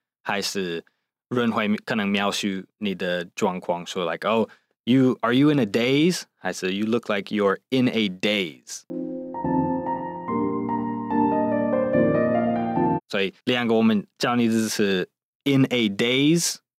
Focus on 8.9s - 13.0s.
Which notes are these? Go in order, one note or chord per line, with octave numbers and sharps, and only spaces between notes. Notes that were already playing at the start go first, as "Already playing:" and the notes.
Already playing: F3 C4 D#4
A#5
F3 C4 D#4 A5
A#5
A#2 G3 A#3 D4 C6
A#5
A#2 G3 A#3 D4 A5
D#5
D5
C5
A#2 F3 A#3 D#4 D5
D#5
F5
G5
A#2 F3 A#3 D#4 A5